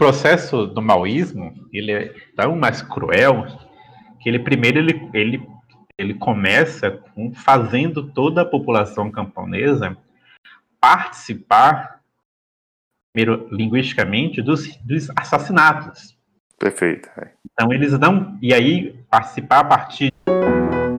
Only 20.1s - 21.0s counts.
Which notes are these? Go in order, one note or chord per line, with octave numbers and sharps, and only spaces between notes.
F#3 C#5
E2 B4
B2
B4